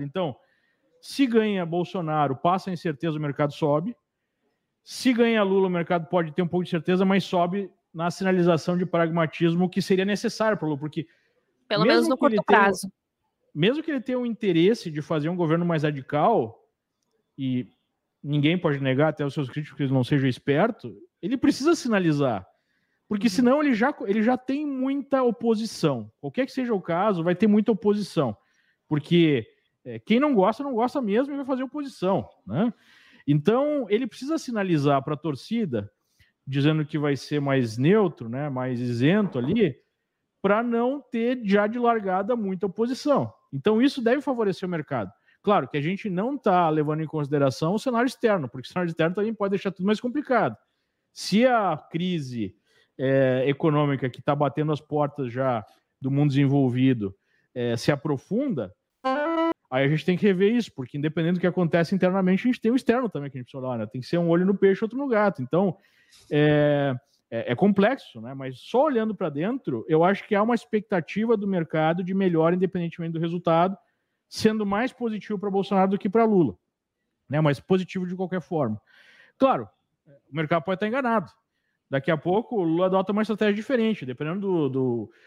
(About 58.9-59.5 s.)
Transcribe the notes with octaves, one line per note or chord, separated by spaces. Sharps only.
C4
D4
E4
E4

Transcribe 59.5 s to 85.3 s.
Aí a gente tem que rever isso, porque independente do que acontece internamente, a gente tem o externo também que a gente precisa olhar, né? Tem que ser um olho no peixe, outro no gato. Então, é, é, é complexo, né? Mas só olhando para dentro, eu acho que há uma expectativa do mercado de melhor, independentemente do resultado, sendo mais positivo para Bolsonaro do que para Lula, né? Mas positivo de qualquer forma. Claro, o mercado pode estar enganado. Daqui a pouco o Lula adota uma estratégia diferente, dependendo do, do,